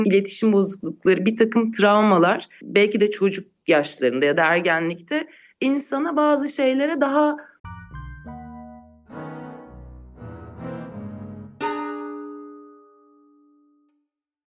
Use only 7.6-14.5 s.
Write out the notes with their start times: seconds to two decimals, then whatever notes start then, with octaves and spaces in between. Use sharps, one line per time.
7.64 G#1 F2 A#5 D6 F#6
7.91 B1 D3 C6 G6
8.25 D#2 A#3 D#5 F#5 B5
9.10 D#3 F#3 A3 B3 C#4
9.66 B1
10.18 E2 G2 A#2 E3
10.57 B2 D#3 E3 A#3 C4
10.91 A1 G2 C#3 G#3 A#3
11.61 D4 G#4 A#5